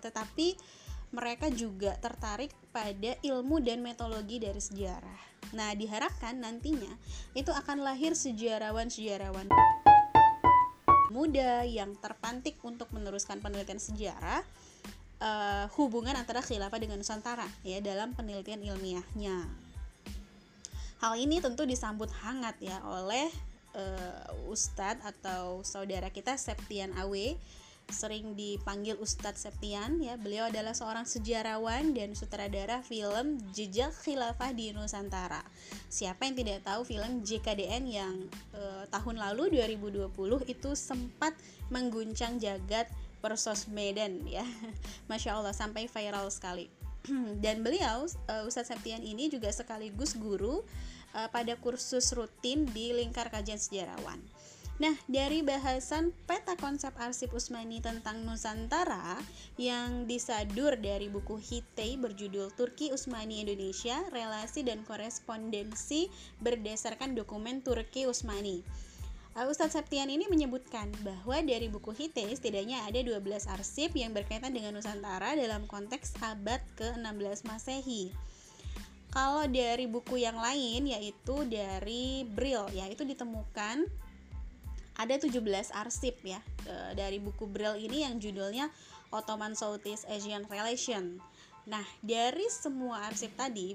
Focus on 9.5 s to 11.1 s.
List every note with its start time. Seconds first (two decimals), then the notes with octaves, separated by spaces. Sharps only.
9.51 B5
9.58 A5
9.86 G#5
10.15 A5
10.44 B5
10.88 C#6